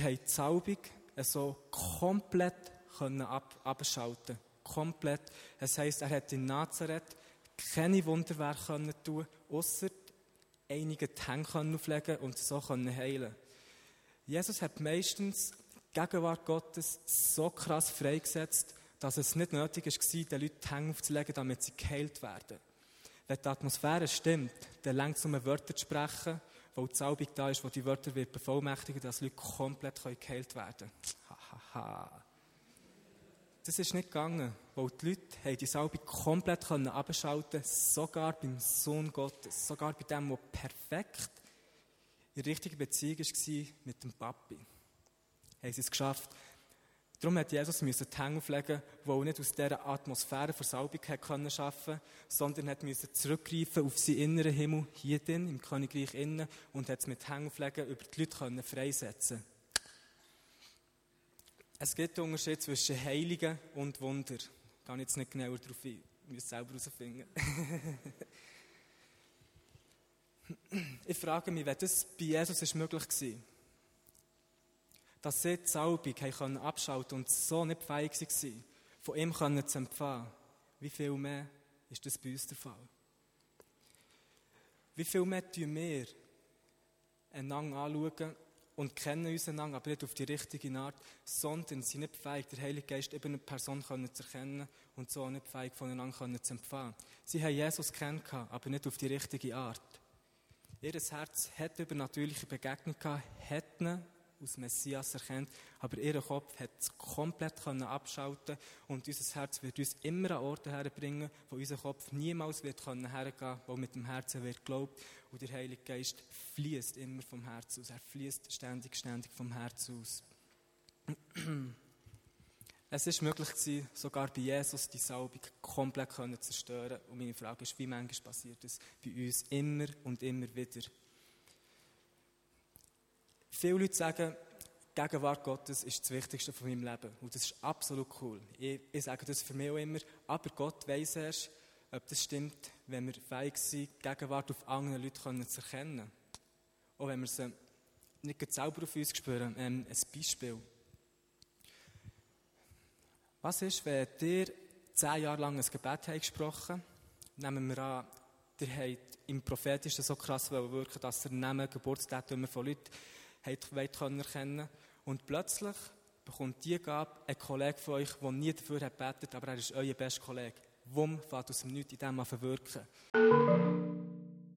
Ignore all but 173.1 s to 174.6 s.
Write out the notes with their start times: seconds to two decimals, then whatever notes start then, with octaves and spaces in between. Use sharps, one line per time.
173.14 A#3 A4
173.31 D3
173.48 F3
173.65 D4